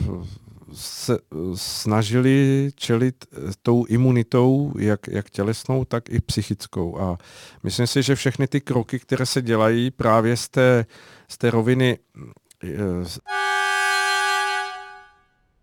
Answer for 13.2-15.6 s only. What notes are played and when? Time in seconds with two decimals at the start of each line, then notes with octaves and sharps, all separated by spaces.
13.28 G4 F#5 G#5